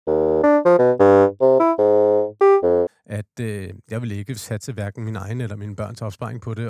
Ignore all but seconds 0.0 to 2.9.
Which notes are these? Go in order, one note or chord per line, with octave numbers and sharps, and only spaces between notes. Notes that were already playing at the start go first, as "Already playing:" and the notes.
D#2
D4
F3
B2
G2
C3
E4
G#2
G4
F2